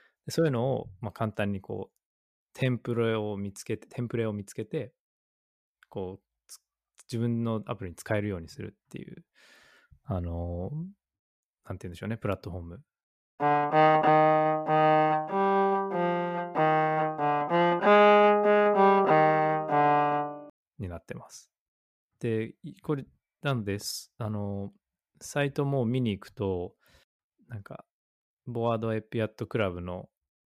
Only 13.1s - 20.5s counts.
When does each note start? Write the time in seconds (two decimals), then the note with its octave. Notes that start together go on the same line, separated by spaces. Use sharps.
13.41 D3
13.72 D#3
14.04 D#3
14.68 D#3
15.30 G3
15.92 F3
16.56 D#3
17.19 D3
17.50 F3
17.82 G#3
18.44 G#3
18.76 G3
19.07 D#3
19.70 D3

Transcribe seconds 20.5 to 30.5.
になってます。で、これ、なのです、あの、サイトも見に行くと、なんか、Bored Ape Yacht Club の、